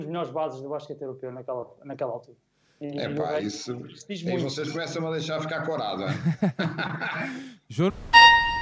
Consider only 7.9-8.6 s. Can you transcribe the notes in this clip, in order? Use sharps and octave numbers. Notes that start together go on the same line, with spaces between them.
A#5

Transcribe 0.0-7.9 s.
dos melhores bases do basquete europeu naquela, naquela altura. E, é pá, isso. E vocês começam a deixar ficar corado. João